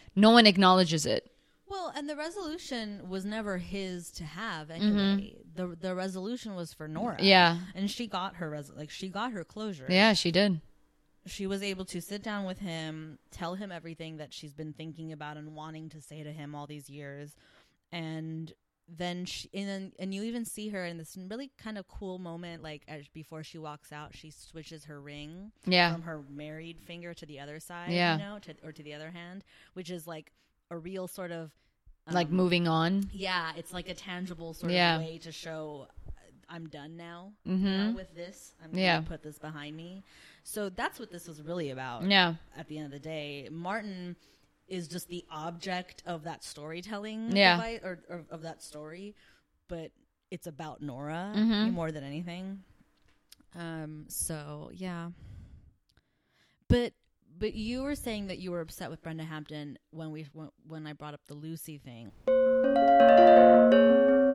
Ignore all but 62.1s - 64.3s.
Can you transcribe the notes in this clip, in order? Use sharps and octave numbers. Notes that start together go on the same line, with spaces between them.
A#3 C5
A#3
C#4 C#5
F5
G#4
F5
A#3 C#5
D#5
F4 F5
D#5
A#3 C5
A#3
G#4 C#5
C4
C4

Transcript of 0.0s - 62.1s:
no one acknowledges it. Well, and the resolution was never his to have anyway. The the resolution was for Nora. Mm-hmm. Yeah. and she got her res- like she got her closure. Yeah, she did. She was able to sit down with him, tell him everything that she's been thinking about and wanting to say to him all these years, and then she and then and you even see her in this really kind of cool moment, like as before she walks out, she switches her ring Yeah. from her married finger to the other side, Yeah. you know, to, or to the other hand, which is like a real sort of like um, moving on. yeah, it's like a tangible sort Yeah. of way to show I'm done now Mhm. you know, with this. I'm Yeah. gonna put this behind me. So that's what this was really about. Yeah. At the end of the day, Martin is just the object of that storytelling, Yeah. device, or, or of that story, but it's about Nora Mhm. more than anything. Um. So yeah. But but you were saying that you were upset with Brenda Hampton when we when I brought up the Lucy thing.